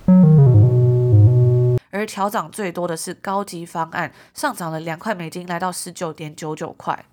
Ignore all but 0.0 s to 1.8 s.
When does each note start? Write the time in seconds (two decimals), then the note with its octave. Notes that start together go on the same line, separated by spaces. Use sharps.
0.08 F#3
0.23 D#3
0.38 C#3
0.46 B2
0.54 G#2
0.63 B2
1.12 G#2
1.27 B2